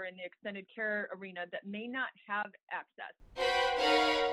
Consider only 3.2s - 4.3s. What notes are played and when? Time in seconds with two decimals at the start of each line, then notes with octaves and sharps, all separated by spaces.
3.39 F#4 B4 C5 G5 B5
3.78 D#4 A#4 C#5 F5 F#5 B5